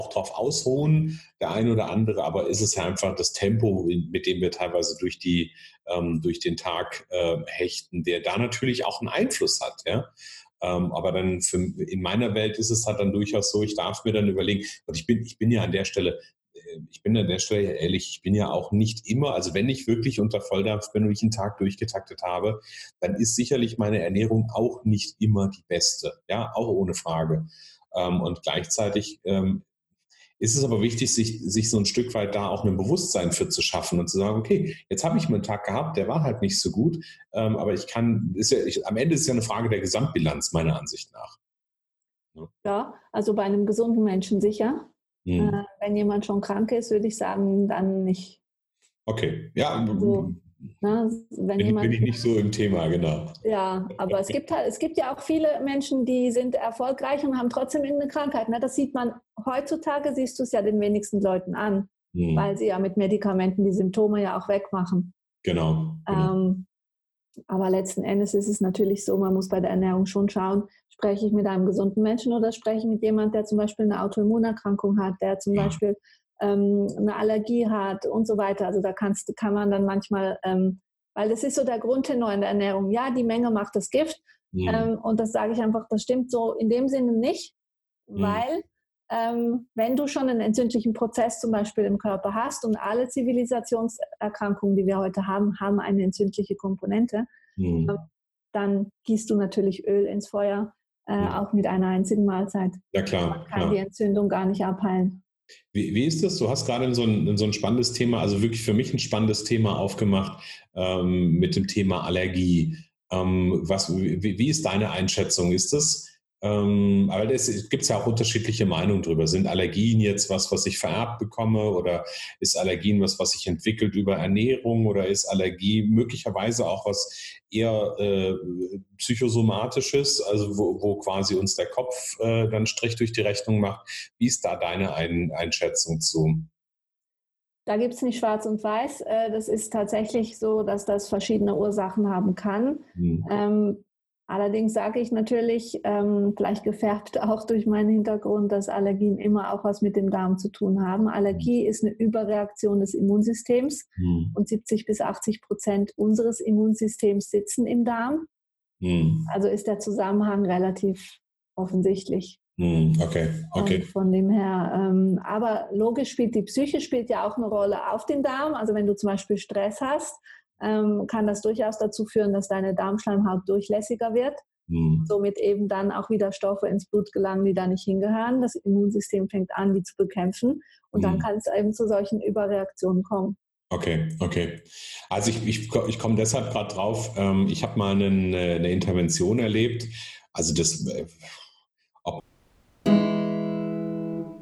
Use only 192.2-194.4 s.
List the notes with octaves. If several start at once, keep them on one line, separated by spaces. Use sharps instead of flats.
E3 G#3 E4